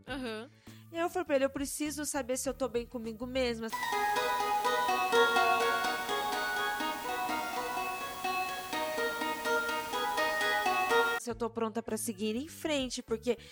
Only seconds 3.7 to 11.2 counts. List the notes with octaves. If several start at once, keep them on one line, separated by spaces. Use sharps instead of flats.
B5
A#5
G#4 G#5
B4 D#5 D#6
G#4
B4 D#5
F#4
A#4 C#5
F#4 F5
A#4 C#5 F#5
D#4 F#5
G#4 C#5
D#4 F#5
G#4 C#5
D#4
F#4 B4
D#4 F5
F#4 B4
F#4
C#5
F#4
C#5
D#4 D#5
A#4 D#5
D#4
A#4 D#5
D#4
G#4 B4
D#4 D#5
G#4 B4
F#4
A#4 D#5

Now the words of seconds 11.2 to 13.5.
se eu tô pronta pra seguir em frente, porque